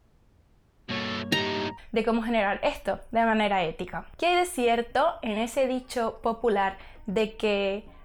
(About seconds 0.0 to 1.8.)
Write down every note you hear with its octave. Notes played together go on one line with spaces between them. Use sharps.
G2 B2 A3 A#3 C#5
A2 D#4 G4 A#5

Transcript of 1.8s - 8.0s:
de cómo generar esto de manera ética. ¿Qué hay de cierto en ese dicho popular de que